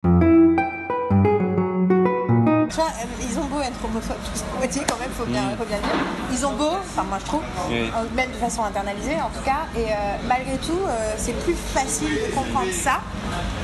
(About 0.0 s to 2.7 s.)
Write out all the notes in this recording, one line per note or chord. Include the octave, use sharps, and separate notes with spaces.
F2
E4
G5
B4
G2
G#4
F#3
F#3
F#4
B4
A#2
D#4